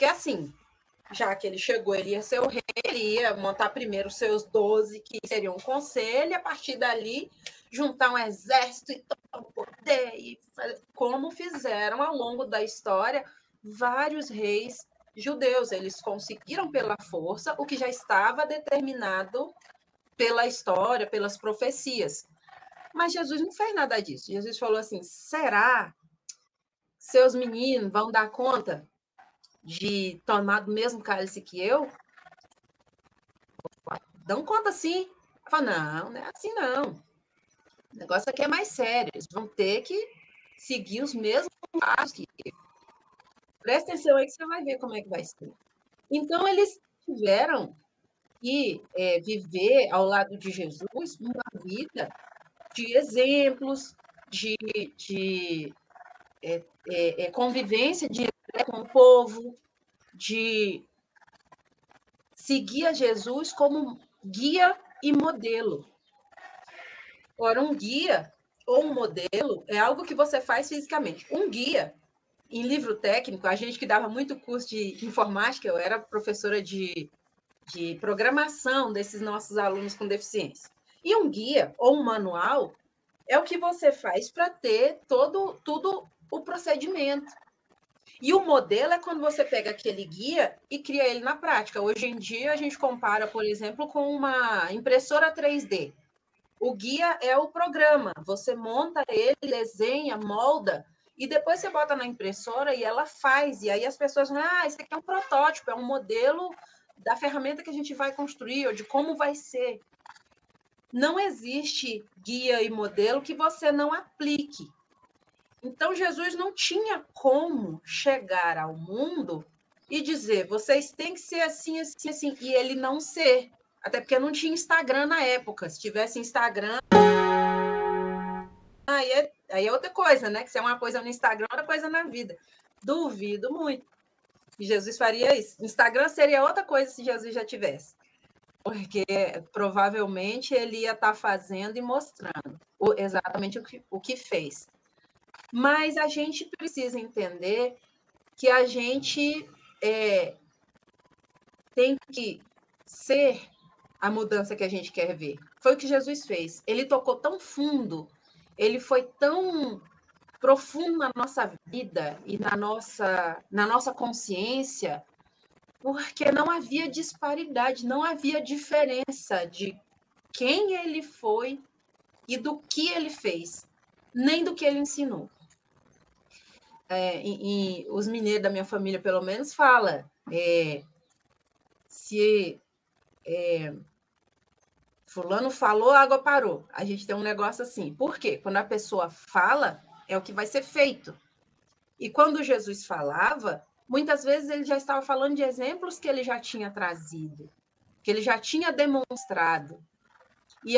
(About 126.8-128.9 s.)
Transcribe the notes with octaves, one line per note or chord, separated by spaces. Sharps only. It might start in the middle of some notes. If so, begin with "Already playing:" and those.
F#3 G#4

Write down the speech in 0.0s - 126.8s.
assim, já que ele chegou, ele ia ser o rei, ele ia montar primeiro os seus doze, que seriam um conselho, a partir dali juntar um exército e tomar o poder, e como fizeram ao longo da história vários reis judeus. Eles conseguiram pela força o que já estava determinado pela história, pelas profecias. Mas Jesus não fez nada disso. Jesus falou assim: será seus meninos vão dar conta de tomar do mesmo cálice que eu? Dão conta sim. Fala, não, não é assim não. O negócio aqui é mais sério. Eles vão ter que seguir os mesmos passos que eu. Presta atenção aí que você vai ver como é que vai ser. Então, eles tiveram que é, viver ao lado de Jesus uma vida de exemplos, de, de é, é, é convivência direta com o povo, de seguir a Jesus como guia e modelo. Ora, um guia ou um modelo é algo que você faz fisicamente. Um guia, em livro técnico, a gente que dava muito curso de informática, eu era professora de, de programação desses nossos alunos com deficiência. E um guia ou um manual é o que você faz para ter todo tudo o procedimento. E o modelo é quando você pega aquele guia e cria ele na prática. Hoje em dia a gente compara, por exemplo, com uma impressora 3D. O guia é o programa. Você monta ele, desenha, molda e depois você bota na impressora e ela faz. E aí as pessoas vão, ah, isso aqui é um protótipo, é um modelo da ferramenta que a gente vai construir ou de como vai ser não existe guia e modelo que você não aplique. Então, Jesus não tinha como chegar ao mundo e dizer, vocês têm que ser assim, assim, assim, e ele não ser. Até porque não tinha Instagram na época. Se tivesse Instagram,